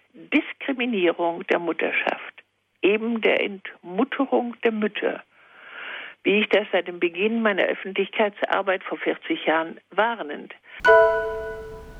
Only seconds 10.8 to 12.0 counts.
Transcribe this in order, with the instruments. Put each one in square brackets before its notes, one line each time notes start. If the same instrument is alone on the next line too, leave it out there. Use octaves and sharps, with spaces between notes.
[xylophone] A4 E5 B5 F#6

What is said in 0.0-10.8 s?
Diskriminierung der Mutterschaft, eben der Entmutterung der Mütter, wie ich das seit dem Beginn meiner Öffentlichkeitsarbeit vor 40 Jahren warnend